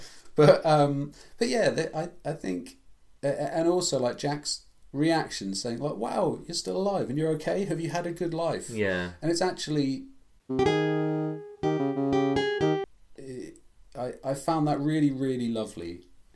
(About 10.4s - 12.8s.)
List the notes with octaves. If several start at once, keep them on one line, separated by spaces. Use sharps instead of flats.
C3
G4
D#3 G#4
D#3 G4
C#3
C#3
G4
G#4
D#3 G4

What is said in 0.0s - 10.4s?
but um, but yeah, I I think, uh, and also like Jack's reaction saying like, "Wow, you're still alive and you're okay. Have you had a good life?" yeah. and it's actually